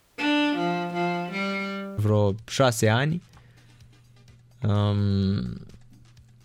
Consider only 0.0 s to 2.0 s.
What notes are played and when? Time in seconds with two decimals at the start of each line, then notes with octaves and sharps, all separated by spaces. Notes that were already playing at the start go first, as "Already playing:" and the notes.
0.18 D4
0.56 F3
0.94 F3
1.32 G3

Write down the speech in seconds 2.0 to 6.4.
vreo 6 ani. Um,